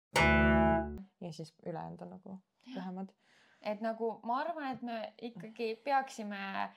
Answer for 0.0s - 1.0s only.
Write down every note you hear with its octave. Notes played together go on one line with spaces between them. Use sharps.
D2 E3